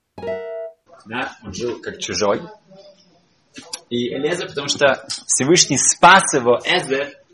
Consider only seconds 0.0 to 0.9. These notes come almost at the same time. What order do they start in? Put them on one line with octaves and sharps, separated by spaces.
G#5 A#4 E5 F#5